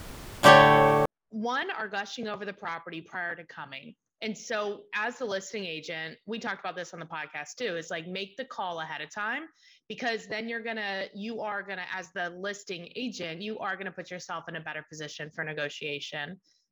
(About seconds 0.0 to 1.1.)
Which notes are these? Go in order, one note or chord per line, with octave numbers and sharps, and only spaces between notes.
A2 D3 A3 G4 A4 C#5